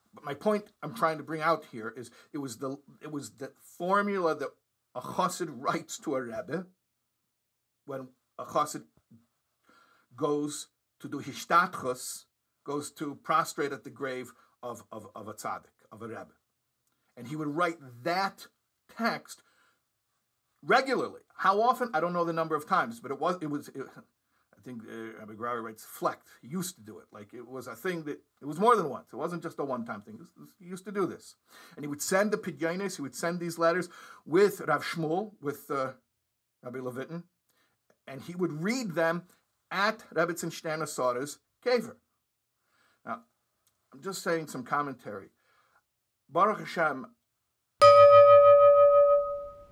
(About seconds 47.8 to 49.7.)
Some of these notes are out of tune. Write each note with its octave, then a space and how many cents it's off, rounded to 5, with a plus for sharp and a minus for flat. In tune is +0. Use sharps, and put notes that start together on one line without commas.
D5 -40 D#6 +15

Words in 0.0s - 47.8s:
but my point I'm trying to bring out here is it was the it was the formula that a chassid writes to a rebbe when a chassid goes to do hishtachos, goes to prostrate at the grave of, of, of a tzaddik, of a rebbe. And he would write that text regularly. How often? I don't know the number of times, but it was it was. It, I think uh, Rabbi writes flecht. He used to do it. Like it was a thing that it was more than once. It wasn't just a one-time thing. He used to do this, and he would send the pidyanis. He would send these letters with Rav Shmuel, with uh, Rabbi Levitin, and he would read them at Rebbetzin Shterna Sara's kever. Now, I'm just saying some commentary. Baruch Hashem,